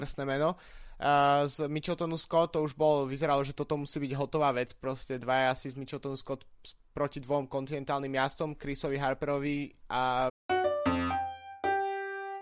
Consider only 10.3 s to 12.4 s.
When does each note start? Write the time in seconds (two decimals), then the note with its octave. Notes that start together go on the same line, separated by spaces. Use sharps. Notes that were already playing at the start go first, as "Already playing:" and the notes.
10.49 F#4
10.64 D5
10.86 F2
11.10 G5
11.64 G4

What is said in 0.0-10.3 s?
mm-hmm. krstné meno. Uh, z Micheltonu Scott to už bol, vyzeralo, že toto musí byť hotová vec, proste dvaja asi z Micheltonu Scott proti dvom kontinentálnym jazdcom, Chrisovi Harperovi a,